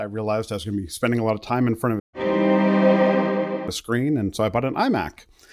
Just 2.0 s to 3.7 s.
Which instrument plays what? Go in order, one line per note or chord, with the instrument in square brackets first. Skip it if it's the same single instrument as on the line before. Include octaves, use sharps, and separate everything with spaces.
[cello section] E3 G3 C4 D#4 G4 C5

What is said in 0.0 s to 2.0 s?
I realized I was going to be spending a lot of time in front of